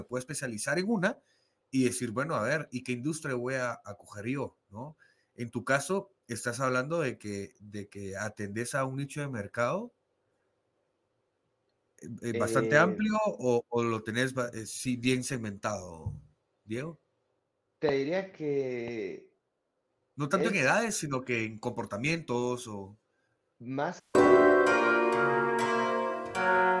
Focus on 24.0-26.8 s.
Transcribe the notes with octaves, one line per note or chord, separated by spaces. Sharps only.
D4 F#4 G4 B4 C5 E5
A#3 F4 A#4 D5
C#3
E4 C5
F#3 A#3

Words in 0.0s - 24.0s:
puedo especializar en una y decir, bueno, a ver, ¿y qué industria voy a, acoger yo? ¿no? En tu caso, estás hablando de que, de que atendes a un nicho de mercado eh, eh, bastante eh, amplio o, lo tenés sí, bien segmentado, Diego? Te diría que... No tanto en edades, sino que en comportamientos o... Más